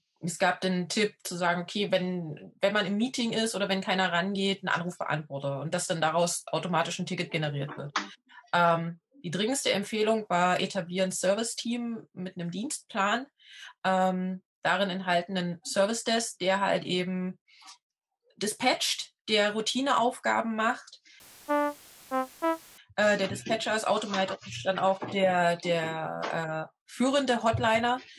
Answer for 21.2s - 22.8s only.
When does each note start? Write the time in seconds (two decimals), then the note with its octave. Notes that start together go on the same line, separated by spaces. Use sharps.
21.49 D4
22.12 C4
22.43 E4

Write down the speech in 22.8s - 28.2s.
Äh, der Dispatcher ist automatisch dann auch der, der äh, führende Hotliner